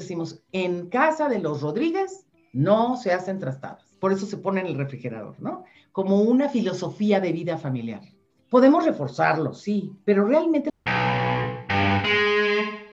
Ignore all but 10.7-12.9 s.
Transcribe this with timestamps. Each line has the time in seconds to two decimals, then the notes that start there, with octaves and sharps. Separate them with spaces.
10.87 B1
11.70 G2
12.04 G#3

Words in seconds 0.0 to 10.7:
decimos, en casa de los Rodríguez no se hacen trastadas. Por eso se pone en el refrigerador, ¿no? Como una filosofía de vida familiar. Podemos reforzarlo, sí, pero realmente